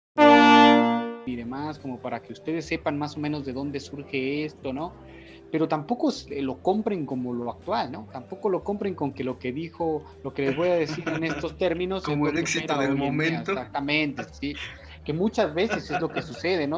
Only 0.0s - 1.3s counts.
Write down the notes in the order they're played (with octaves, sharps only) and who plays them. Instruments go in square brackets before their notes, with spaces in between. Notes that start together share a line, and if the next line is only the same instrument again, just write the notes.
[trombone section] A#2 A#3 D4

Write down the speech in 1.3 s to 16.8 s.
y demás, como para que ustedes sepan más o menos de dónde surge esto, ¿no? Pero tampoco lo compren como lo actual, ¿no? Tampoco lo compren con que lo que dijo, lo que les voy a decir en estos términos. como el éxito del momento. Exactamente, sí. Que muchas veces es lo que sucede, ¿no?